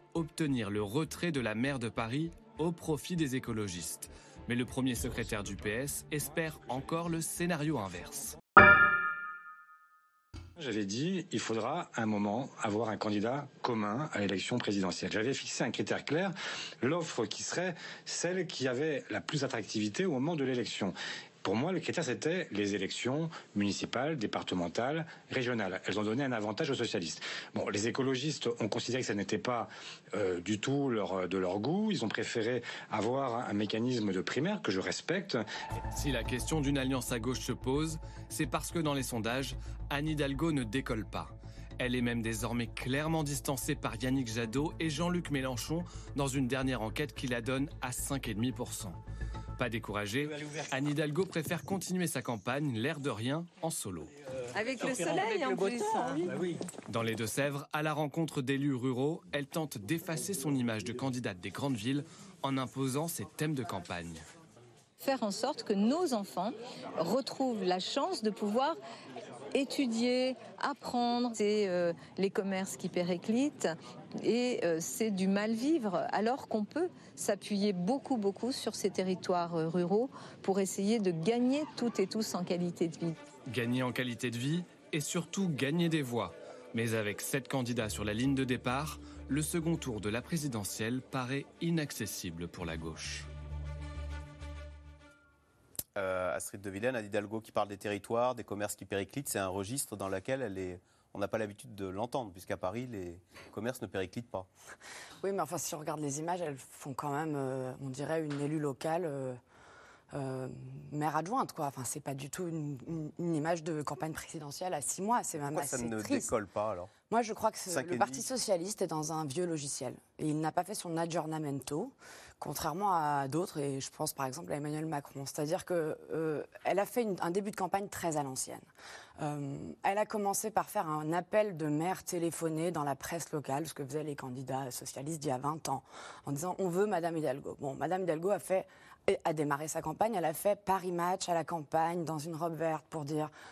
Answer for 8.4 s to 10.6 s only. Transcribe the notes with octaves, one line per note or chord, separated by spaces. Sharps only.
D#6 F6 G#6 A6 D7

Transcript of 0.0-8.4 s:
obtenir le retrait de la maire de Paris au profit des écologistes. Mais le premier secrétaire du PS espère encore le scénario inverse.